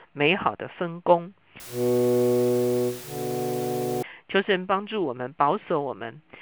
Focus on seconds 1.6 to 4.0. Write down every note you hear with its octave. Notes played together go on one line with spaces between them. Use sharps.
B2
B2 D3